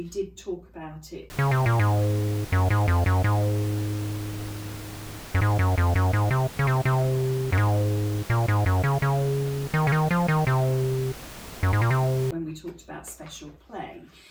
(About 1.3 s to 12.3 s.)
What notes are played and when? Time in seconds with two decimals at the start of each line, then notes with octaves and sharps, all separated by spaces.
1.39 C#3
1.51 C3
1.66 A#2
1.79 G#2
2.52 F#2
2.70 G#2
2.88 F2
3.06 F#2
3.24 G#2
5.35 F#2
5.42 G#2
5.59 F#2
5.78 F2
5.95 F#2
6.13 G#2
6.31 C3
6.59 C#3
6.67 C3
6.85 C3
7.52 F#2
7.58 G#2
8.30 A#2
8.48 G#2
8.66 F#2
8.84 C#3
9.02 C#3
9.74 D#3
9.87 C#3
9.92 D#3
10.11 F3
10.28 D#3
10.47 C3
11.63 F#2
11.73 G#2
11.82 A#2
11.91 C3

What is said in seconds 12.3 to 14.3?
when we talked about special play.